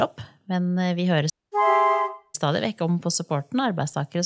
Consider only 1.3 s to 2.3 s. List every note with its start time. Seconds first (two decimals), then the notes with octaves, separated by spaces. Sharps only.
1.52 G#4
1.57 C6
1.61 E5
1.65 G4